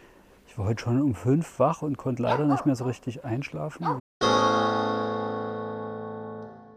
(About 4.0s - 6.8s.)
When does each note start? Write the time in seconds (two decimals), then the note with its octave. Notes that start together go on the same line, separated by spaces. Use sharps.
4.21 A1 E2 A2 C#4 C5 D#6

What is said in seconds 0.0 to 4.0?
Ich war heute schon um fünf wach und konnte leider nicht mehr so richtig einschlafen.